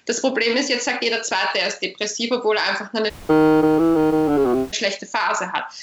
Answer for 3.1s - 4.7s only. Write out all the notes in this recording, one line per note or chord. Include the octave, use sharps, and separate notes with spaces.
D#3
D#3
E3
D#3
D#3
D3
C#3
B2
C3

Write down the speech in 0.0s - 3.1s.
Das Problem ist, jetzt sagt jeder Zweite, er ist depressiv, obwohl er einfach nur eine